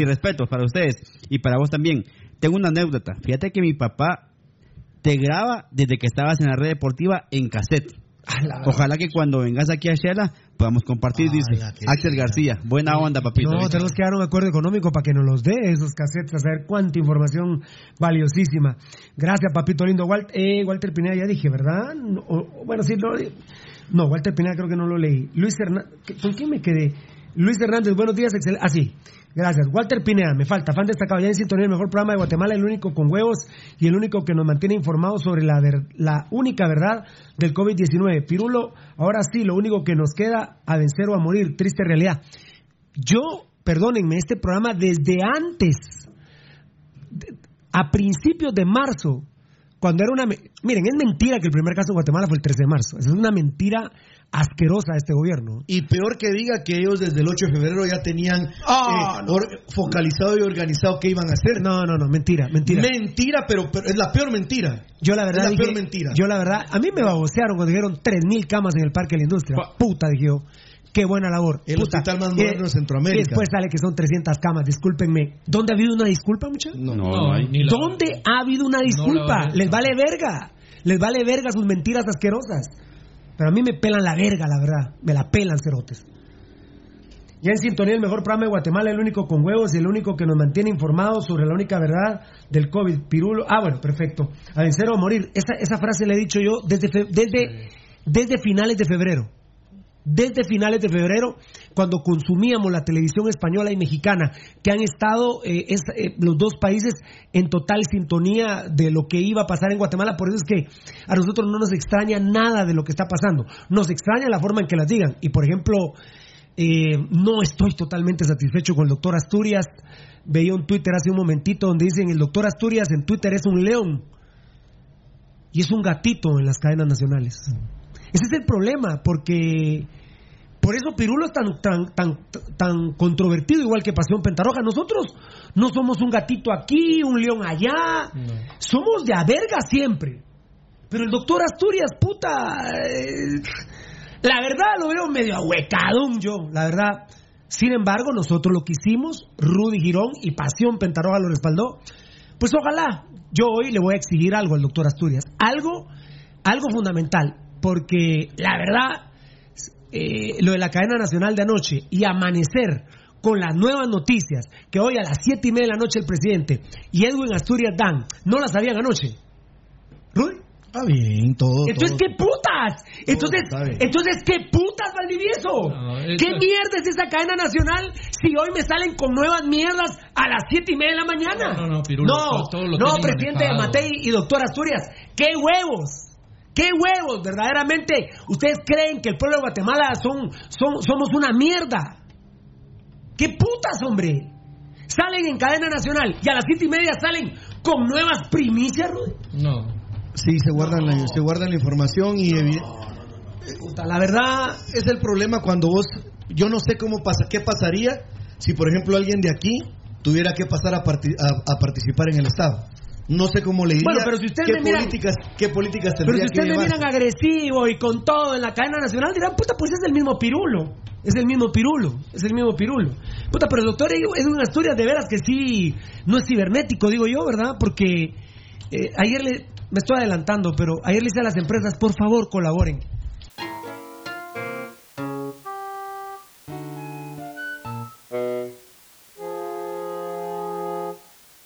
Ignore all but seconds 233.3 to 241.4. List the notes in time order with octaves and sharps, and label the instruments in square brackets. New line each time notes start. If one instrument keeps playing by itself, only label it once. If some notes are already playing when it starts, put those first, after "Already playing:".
[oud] D#2 G#2 E4 [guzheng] G#5 A#5 C6
[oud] A#3 C#4 E4
[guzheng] F4 F5
[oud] C3 E3 C4 [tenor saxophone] A#3
[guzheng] C#3
[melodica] G4
[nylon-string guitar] D3 D#4 F#4
[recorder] G#5
[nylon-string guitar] D4 [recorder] F5
[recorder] F#6
[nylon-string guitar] A#2 A5 [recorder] E6
[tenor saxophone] B2
[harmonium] F3 G#4